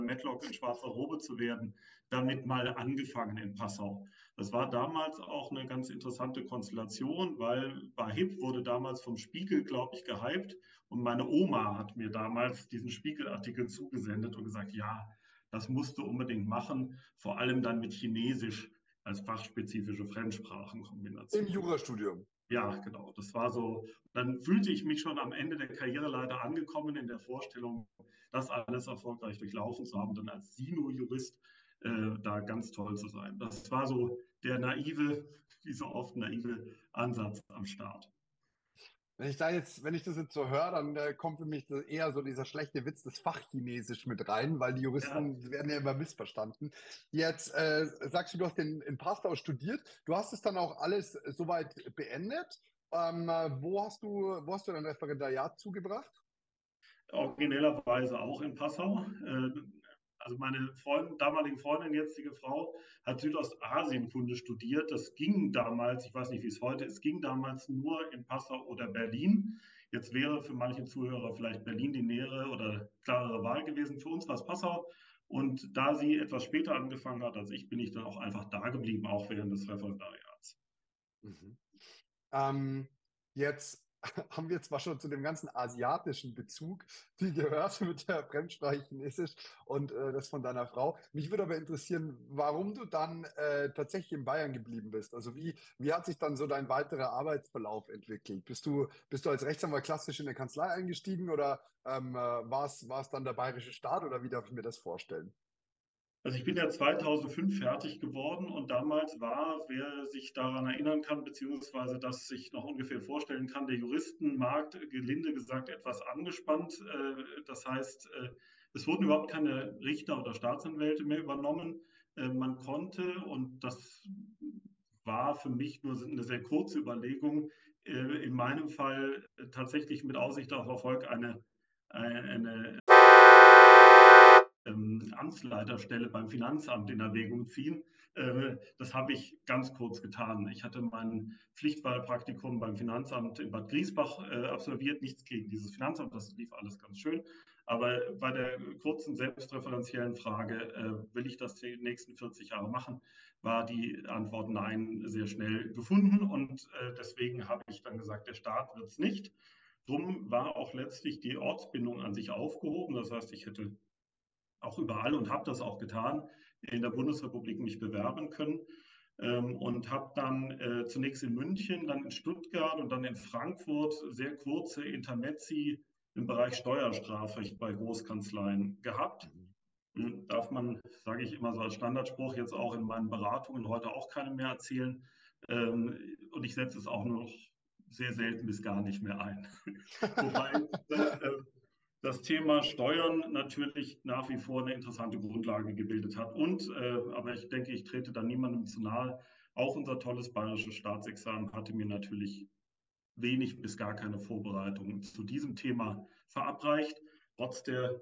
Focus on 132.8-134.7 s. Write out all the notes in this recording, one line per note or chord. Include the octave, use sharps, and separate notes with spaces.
F#4 G4 A4 B4 C5 D#5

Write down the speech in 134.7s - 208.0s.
ähm, Amtsleiterstelle beim Finanzamt in Erwägung ziehen. Äh, das habe ich ganz kurz getan. Ich hatte mein Pflichtwahlpraktikum beim Finanzamt in Bad Griesbach äh, absolviert. Nichts gegen dieses Finanzamt, das lief alles ganz schön. Aber bei der kurzen selbstreferenziellen Frage, äh, will ich das die nächsten 40 Jahre machen, war die Antwort Nein sehr schnell gefunden. Und äh, deswegen habe ich dann gesagt, der Staat wird es nicht. Drum war auch letztlich die Ortsbindung an sich aufgehoben. Das heißt, ich hätte auch überall und habe das auch getan, in der Bundesrepublik mich bewerben können. ähm, und habe dann äh, zunächst in München, dann in Stuttgart und dann in Frankfurt sehr kurze Intermezzi im Bereich Steuerstrafrecht bei Großkanzleien gehabt. Hm, darf man, sage ich immer so als Standardspruch, jetzt auch in meinen Beratungen heute auch keine mehr erzählen. Ähm, und ich setze es auch noch sehr selten bis gar nicht mehr ein. Wobei das, äh, das, Thema Steuern natürlich nach wie vor eine interessante Grundlage gebildet hat. Und, äh, aber ich denke, ich trete da niemandem zu nahe. Auch unser tolles bayerisches Staatsexamen hatte mir natürlich wenig bis gar keine Vorbereitung zu diesem Thema verabreicht. Trotz der